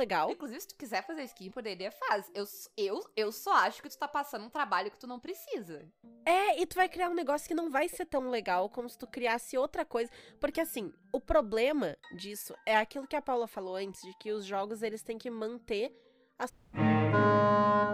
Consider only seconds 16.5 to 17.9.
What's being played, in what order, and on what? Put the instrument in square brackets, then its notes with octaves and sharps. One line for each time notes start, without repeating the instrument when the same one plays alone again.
[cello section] A2 D#3
[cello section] C#3 [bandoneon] G#3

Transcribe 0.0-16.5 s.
legal. Inclusive, se tu quiser fazer skin por D&D, faz. Eu, eu, eu só acho que tu tá passando um trabalho que tu não precisa. É, e tu vai criar um negócio que não vai ser tão legal como se tu criasse outra coisa. Porque assim, o problema disso é aquilo que a Paula falou antes, de que os jogos eles têm que manter as